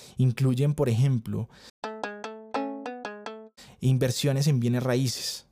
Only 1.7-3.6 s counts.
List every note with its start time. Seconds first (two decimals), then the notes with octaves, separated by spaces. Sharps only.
1.84 A3
2.04 G#3
2.24 A3
2.54 A3 C#4
2.86 B3
3.05 G#3
3.26 A3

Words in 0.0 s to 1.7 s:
incluyen, por ejemplo,